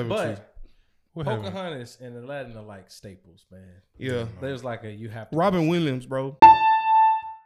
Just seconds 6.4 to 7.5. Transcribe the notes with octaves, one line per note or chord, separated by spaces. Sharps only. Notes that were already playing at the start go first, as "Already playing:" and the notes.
A5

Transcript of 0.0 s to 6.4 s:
But haven't you- What happened? Pocahontas and Aladdin are like staples, man. Yeah, There's like a you have to Robin Williams, bro.